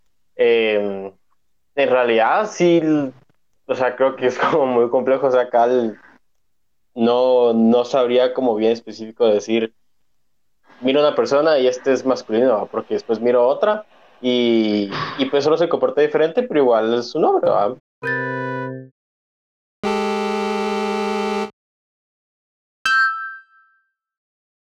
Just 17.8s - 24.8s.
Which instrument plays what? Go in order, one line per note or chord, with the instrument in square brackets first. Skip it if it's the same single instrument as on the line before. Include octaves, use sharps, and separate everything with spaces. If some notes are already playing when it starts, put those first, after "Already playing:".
[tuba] C3 [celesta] A#4 G6 A6 [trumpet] B4
[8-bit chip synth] G#3 G4 A4
[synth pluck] E6 G6